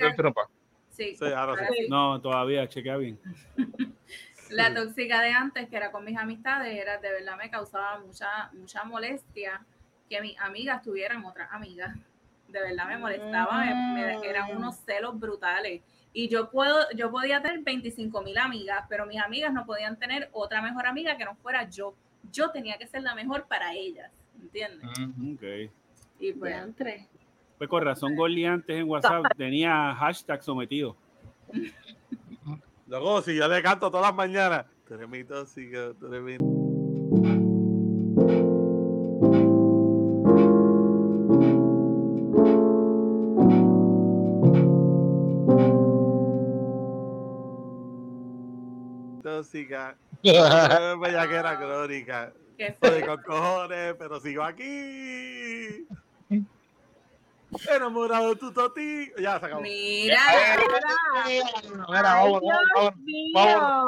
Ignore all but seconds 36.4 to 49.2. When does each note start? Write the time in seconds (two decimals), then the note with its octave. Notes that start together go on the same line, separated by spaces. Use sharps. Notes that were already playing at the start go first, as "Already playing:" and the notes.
Already playing: C3 D#3 G3
37.11 A2 F#3 A3
38.17 F3 A3 C4 F4 A#4
39.20 A2 E3 G3 C4
40.25 E3 G#3 C#4 F4 A#4
41.29 C3 E3 A3 C#4 E4
42.33 A3 C#4 F4 G#4
43.37 A2 F#3 B3 D4 F#4
44.42 C#3 F3 A#3
45.47 B2 G3 C4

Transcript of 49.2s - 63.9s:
tóxica, bellaquera crónica. Estoy con cojones, pero sigo aquí. Enamorado de tu toti. Ya se acabó. Mira, mira, vamos, vamos,